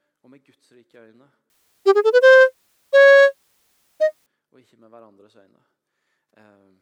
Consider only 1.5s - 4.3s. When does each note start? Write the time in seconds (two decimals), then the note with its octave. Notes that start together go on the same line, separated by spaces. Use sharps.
1.86 G4
1.95 G#4
2.04 A4
2.13 B4
2.22 C5
2.93 C#5
4.00 D#5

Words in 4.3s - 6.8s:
og ikke med hverandres øyne.